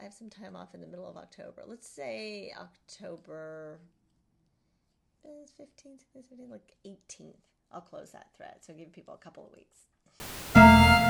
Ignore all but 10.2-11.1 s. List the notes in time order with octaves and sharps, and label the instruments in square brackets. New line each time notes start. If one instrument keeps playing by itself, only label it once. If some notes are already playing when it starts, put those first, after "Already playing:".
[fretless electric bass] E1 A3 [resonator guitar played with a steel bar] A#3 E5 [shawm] F5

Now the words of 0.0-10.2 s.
have some time off in the middle of October. Let's say October uh, 15th, 15th, like 18th. I'll close that thread. So give people a couple of weeks.